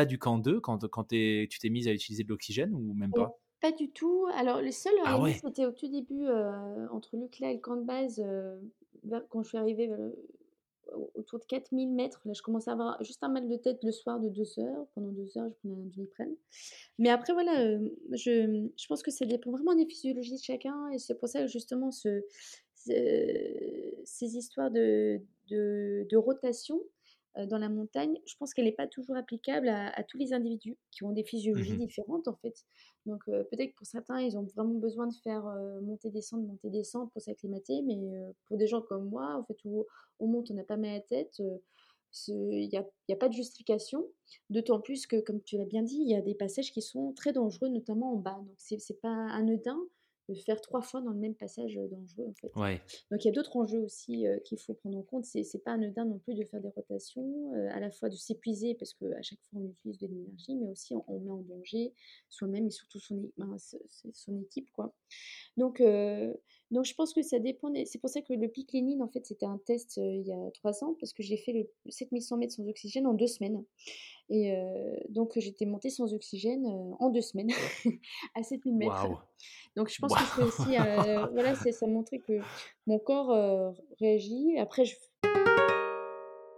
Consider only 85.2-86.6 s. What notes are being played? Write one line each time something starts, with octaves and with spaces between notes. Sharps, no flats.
G#4
G4
A#4
C#5
D#5